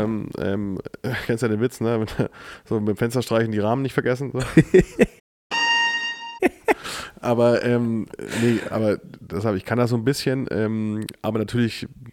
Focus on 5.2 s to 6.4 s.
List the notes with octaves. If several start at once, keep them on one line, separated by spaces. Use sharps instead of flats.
A#5